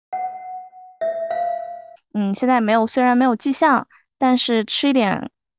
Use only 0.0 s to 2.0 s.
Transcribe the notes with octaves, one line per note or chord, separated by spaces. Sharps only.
F#5
E5
F5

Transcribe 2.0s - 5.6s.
嗯现在没有虽然没有迹象，但是吃一点